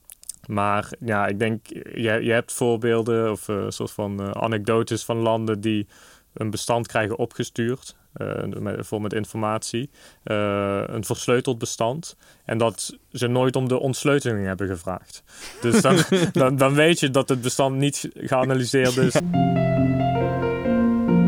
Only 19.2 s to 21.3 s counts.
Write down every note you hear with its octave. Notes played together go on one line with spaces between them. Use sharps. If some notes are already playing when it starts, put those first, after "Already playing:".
Already playing: F3
C3 F5
E5
F2 E5
F5
A#4
F4 C5
A#4
A#3 C5
F3 A#4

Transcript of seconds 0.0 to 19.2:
maar ja, ik denk, je, je hebt voorbeelden of soort van anekdotes van landen die een bestand krijgen opgestuurd. Eh, met, vol met informatie. eh, een versleuteld bestand. En dat ze nooit om de ontsleuteling hebben gevraagd. Dus dan, dan, dan weet je dat het bestand niet geanalyseerd is.